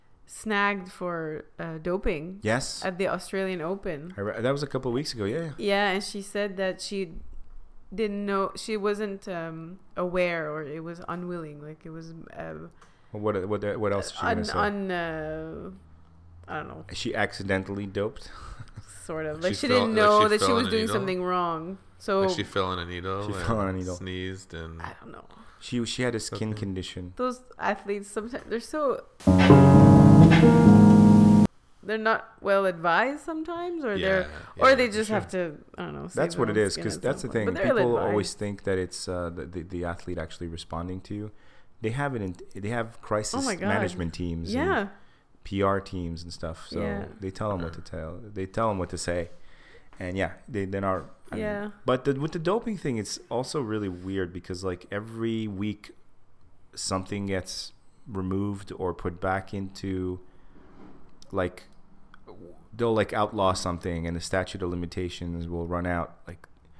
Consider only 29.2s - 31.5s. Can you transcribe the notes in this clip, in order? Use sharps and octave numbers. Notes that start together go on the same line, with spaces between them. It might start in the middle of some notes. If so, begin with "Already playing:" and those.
F#2
C#3
G#1
G#1
E3
A#3
G#2